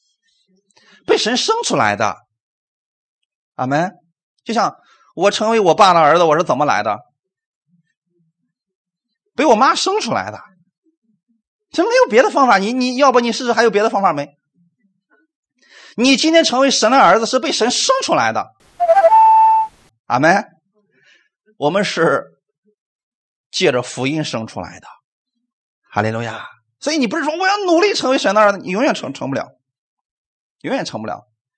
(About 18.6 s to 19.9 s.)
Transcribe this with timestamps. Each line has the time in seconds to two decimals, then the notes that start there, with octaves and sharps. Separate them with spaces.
18.80 F5
18.87 E5
18.95 G5
19.02 E5
19.10 A5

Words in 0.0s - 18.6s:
被神生出来的。阿门。就像我成为我爸的儿子，我是怎么来的？被我妈生出来的。这没有别的方法。你你要不你试试，还有别的方法没？你今天成为神的儿子是被神生出来的，